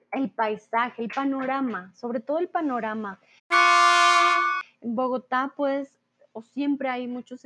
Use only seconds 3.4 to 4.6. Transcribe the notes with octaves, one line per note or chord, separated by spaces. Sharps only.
F4 C#6 D6 F#6 C#7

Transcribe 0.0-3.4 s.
El paisaje, el panorama, sobre todo el panorama.